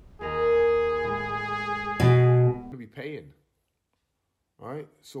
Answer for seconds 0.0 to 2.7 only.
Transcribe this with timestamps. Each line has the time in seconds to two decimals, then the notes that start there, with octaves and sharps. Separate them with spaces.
0.21 D#2 G#4 A#4 D#5
1.03 A2 G#3
2.00 B2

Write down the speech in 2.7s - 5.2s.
to be paying. Right? So